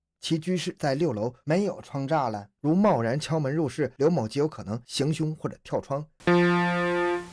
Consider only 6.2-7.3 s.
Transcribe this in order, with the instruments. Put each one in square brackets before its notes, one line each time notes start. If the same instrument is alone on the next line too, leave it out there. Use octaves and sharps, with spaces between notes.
[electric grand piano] F3